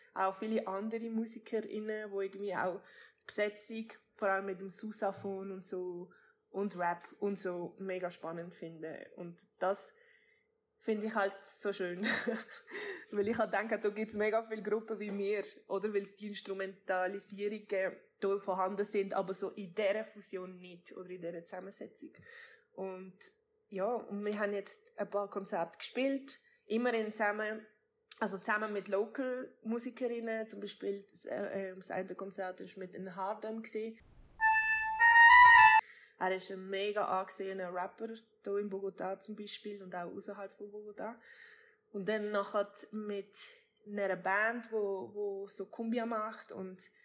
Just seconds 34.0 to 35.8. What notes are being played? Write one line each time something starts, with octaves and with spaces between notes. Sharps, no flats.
A5
A#5
A#5
B5
A#5
A5